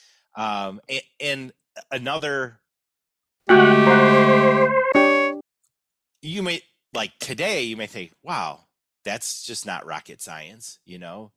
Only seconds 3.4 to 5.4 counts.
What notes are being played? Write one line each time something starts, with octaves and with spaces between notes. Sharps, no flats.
D3 G#3 A3 F#4 G4 F#5 G5
C5 F#5 A#5
D4 G4 C#5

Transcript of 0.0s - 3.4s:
Um, and, and another,